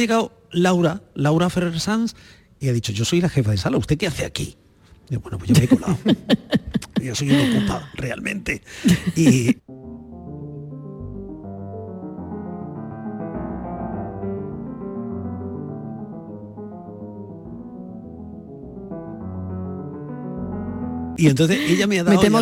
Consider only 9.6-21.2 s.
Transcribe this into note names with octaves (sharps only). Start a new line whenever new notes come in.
C3
D#2
D#2
F3
D3
D3
D3
C4
G3
G1
G3
D#3
G2
G2
A3
F#3
D#3
F2
G#3
F3
D3
A2
A2
G#3
E3
B1
B1
F3
A2
G2
G2
G3
D3
A#1
C4
G3
A#2
F#2
B3
G3
D3
A2
A2
G#3
E3
G#2
G#2
G#3
F3
G#2
G#2
G3
E3
A#1
B3
F#3
A2
E2
G#3
E3
C#3
B1
G3
E3
A2
F#2
F#2
F#3
C#3
D3
D3
B3
F#3
F#1
G#3
B2
E2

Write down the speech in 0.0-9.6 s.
llegado Laura, Laura Ferrer Sanz, y ha dicho, yo soy la jefa de sala, ¿usted qué hace aquí? Y yo, bueno, pues yo me he colado. yo soy un ocupa, realmente. Y,